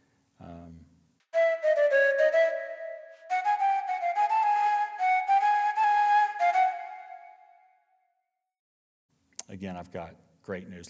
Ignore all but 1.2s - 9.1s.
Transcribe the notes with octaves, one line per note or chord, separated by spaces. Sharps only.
E5
D#5
D5
C#5
D#5
E5
F#5
G#5
G5
F#5
F5
G#5
A5
G#5
F#5
G5
G#5
A5
G#5
F5
F#5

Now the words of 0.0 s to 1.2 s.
Um,